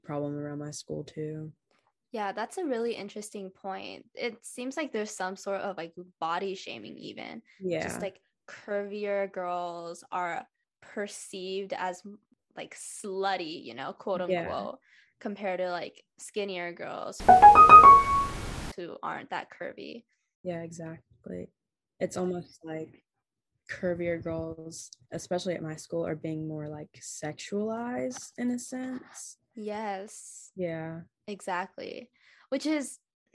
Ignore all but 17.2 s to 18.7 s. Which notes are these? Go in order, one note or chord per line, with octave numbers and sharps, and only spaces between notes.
F#5
G#5
D#6
D#6
C#6